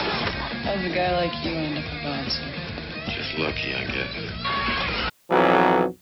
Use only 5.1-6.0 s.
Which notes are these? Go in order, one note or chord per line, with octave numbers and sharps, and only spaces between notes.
B1 F2 E3 F#3